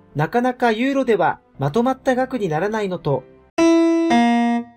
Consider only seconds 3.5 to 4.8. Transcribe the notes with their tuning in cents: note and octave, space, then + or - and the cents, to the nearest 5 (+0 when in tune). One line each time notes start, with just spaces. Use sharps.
E4 +10
A#3 +20